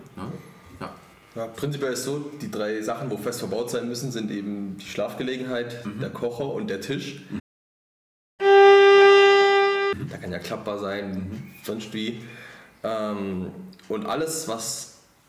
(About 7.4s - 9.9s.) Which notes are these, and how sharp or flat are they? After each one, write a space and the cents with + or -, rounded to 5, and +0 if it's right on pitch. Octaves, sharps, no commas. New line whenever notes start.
G4 +25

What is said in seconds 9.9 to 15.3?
Der kann ja klappbar sein, sonst wie. Ähm, und alles, was